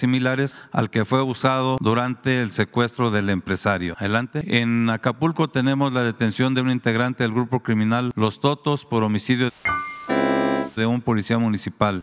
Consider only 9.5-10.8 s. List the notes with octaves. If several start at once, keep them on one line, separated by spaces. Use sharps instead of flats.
D6 F#6 C7
C#2 C4 E4